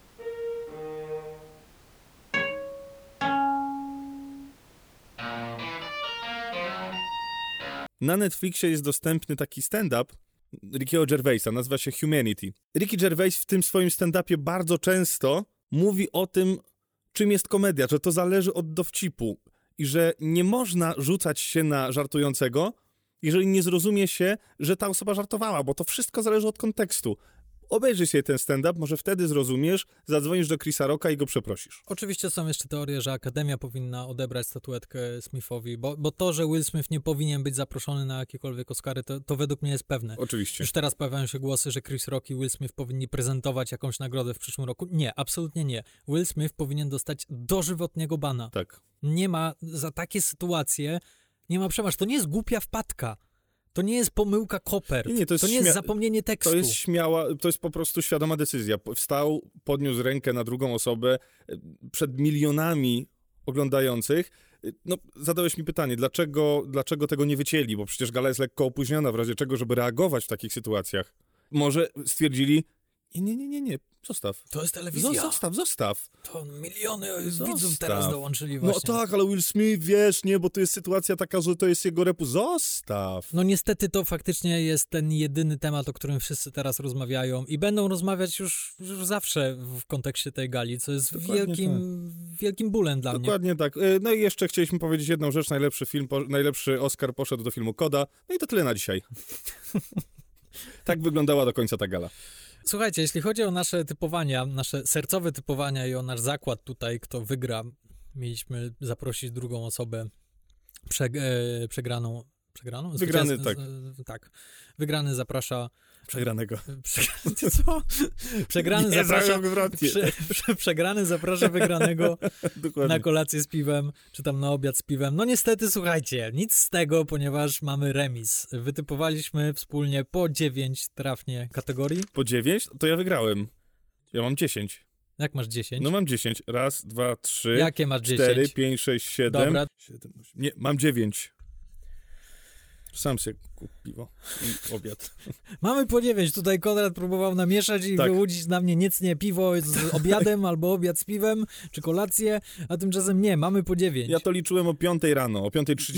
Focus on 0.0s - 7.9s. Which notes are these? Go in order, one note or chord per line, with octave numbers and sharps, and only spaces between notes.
A#4
D#3
C#5
C#4
A#2
E3
D5
A#4
A#3
F3
F#2
A#5
C#2